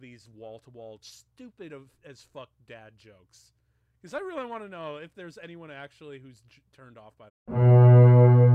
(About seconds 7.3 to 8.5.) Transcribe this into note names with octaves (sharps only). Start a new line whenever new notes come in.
B2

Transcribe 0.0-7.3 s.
these wall-to-wall stupid of as fuck dad jokes. Because I really want to know if there's anyone actually who's j- turned off by